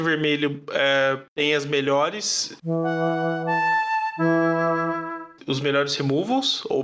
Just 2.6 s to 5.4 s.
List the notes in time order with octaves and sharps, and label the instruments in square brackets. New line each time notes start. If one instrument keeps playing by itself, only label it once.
[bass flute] E3
[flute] F#5
A5
[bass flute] E3 [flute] E4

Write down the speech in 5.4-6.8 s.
os melhores removals, ou